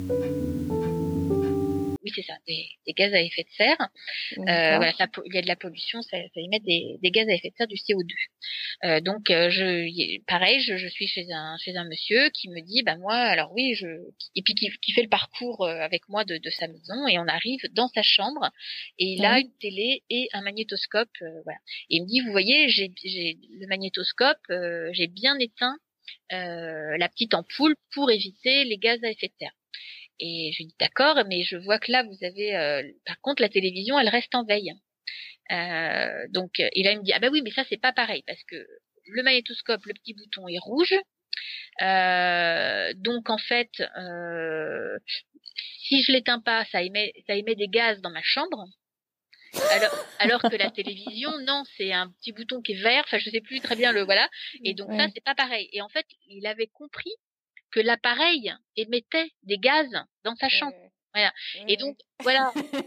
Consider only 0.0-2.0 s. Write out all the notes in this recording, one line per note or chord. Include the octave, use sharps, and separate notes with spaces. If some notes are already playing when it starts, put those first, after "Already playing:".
Already playing: F#2
D3 B4
D3
E2
E2
E3 A4
E3
F#2
F#2
D3 G4
D3
G2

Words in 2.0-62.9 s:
oui c'est ça, des, des, gaz à effet de serre. Euh, voilà, ça, il y a de la pollution, ça, ça émet des, des, gaz à effet de serre, du CO2. Euh, donc, euh, je, pareil, je, je, suis chez un chez un monsieur qui me dit, bah moi, alors oui, je, et puis qui, qui fait le parcours euh, avec moi de, de, sa maison, et on arrive dans sa chambre, et il a une télé et un magnétoscope, voilà. Et il me dit, vous voyez, j'ai le magnétoscope, j'ai bien éteint euh, la petite ampoule pour éviter les gaz à effet de serre. Et je lui dis d'accord, mais je vois que là vous avez, euh, par contre la télévision elle reste en veille. Euh, donc et là il me dit ah bah oui mais ça c'est pas pareil parce que le magnétoscope le petit bouton est rouge. Euh, donc en fait euh, si je l'éteins pas ça émet ça émet des gaz dans ma chambre. Alors, alors que la télévision, non, c'est un petit bouton qui est vert. Enfin, je sais plus très bien le voilà. Et donc ça, c'est pas pareil. Et en fait, il avait compris que l'appareil émettait des gaz dans sa chambre. Voilà. Et donc voilà.